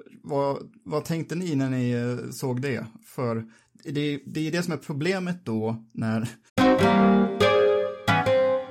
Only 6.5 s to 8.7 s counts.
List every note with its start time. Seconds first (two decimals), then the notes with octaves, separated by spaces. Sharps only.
6.58 C4 D#4 F#4
6.79 E3 G3 A#3
7.40 G#4 C5 D5
8.08 E3 B3 C#4
8.26 C4